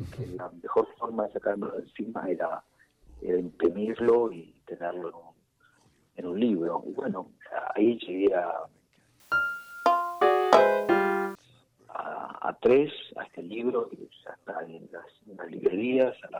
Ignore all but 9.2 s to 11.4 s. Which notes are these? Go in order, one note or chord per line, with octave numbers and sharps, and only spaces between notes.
F6
F4
F#4 G#4 D5
G#3 B4 C5 E5
G3 F4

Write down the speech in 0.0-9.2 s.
que la mejor forma de sacármelo de encima era, imprimirlo y tenerlo en un, libro. Y bueno, ahí llegué a,